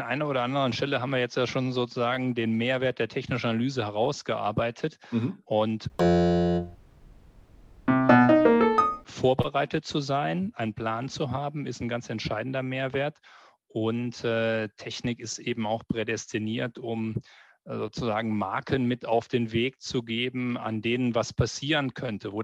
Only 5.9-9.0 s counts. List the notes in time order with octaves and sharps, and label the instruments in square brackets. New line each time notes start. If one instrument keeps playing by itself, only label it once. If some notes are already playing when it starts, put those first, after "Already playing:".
[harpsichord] F2
[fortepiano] C3
B2
D#4
A#3
A4
D#6